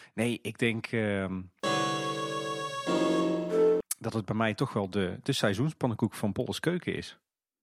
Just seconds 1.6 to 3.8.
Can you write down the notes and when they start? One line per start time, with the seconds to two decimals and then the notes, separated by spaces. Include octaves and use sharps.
1.64 C2 D3 B4 C#5
2.87 F#1 F2 D#3
3.51 F1 A4